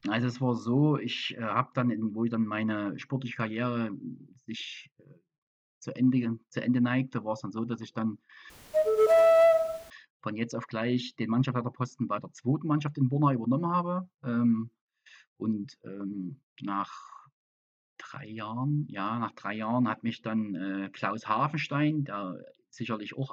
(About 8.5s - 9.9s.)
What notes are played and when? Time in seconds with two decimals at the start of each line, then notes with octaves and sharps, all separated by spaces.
8.74 D#5
8.86 A4
8.97 A4
9.08 E5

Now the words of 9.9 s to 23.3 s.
von jetzt auf gleich den Mannschaftsleiterposten bei der zweiten Mannschaft in Borna übernommen habe. Ähm, und ähm, nach drei Jahren, ja, nach drei Jahren hat mich dann äh, Klaus Hafenstein, der sicherlich auch